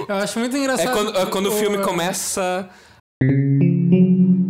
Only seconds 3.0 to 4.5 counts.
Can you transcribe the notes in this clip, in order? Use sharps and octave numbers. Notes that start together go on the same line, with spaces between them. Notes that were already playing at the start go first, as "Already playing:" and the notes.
C3
C#3
F3
F#3